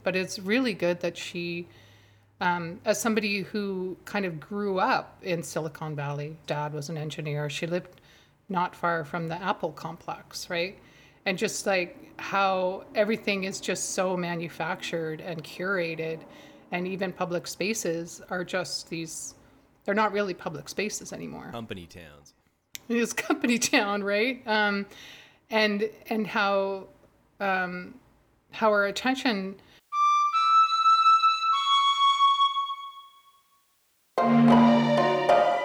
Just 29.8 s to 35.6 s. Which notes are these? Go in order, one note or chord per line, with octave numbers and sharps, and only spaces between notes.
D6
E6
C#6
D3 A#3 C5 F5
F3 D5 D#5 A#5 B5
F#3 D#4 F4
D5 D#5 F5 B5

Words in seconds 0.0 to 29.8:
but it's really good that she um, as somebody who kind of grew up in Silicon Valley, dad was an engineer. She lived not far from the Apple complex, right? And just like how everything is just so manufactured and curated, and even public spaces are just these, they're not really public spaces anymore Company towns. It is company town, right? Um, and and how um, how our attention